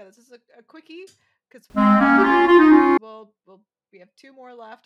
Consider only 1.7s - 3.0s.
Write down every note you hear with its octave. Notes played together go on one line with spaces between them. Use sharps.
G#3 C4
A#3 C#4
G4
C#4 F4
F4
D#4
C#4 F4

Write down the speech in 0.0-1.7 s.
this is a, a quickie because